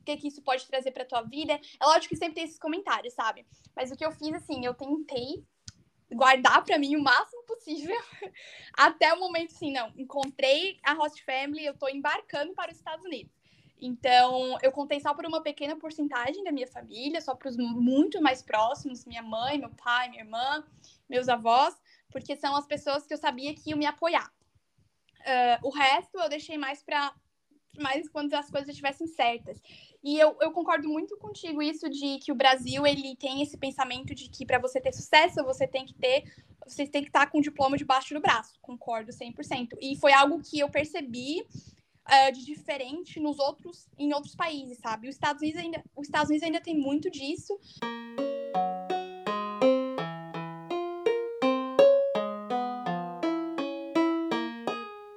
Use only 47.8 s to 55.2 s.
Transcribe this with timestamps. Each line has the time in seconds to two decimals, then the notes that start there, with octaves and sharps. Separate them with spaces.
47.82 A#3
48.18 C#4
48.54 F#3
48.90 F#4
49.27 G#3
49.62 C4
49.98 E3
50.34 E3
50.70 F4
51.06 A#4
51.42 C4
51.79 C#5
52.15 G#3
52.50 B3
52.86 F3
53.23 E4
53.58 C#4
53.95 E4
54.31 A#3
54.67 G#4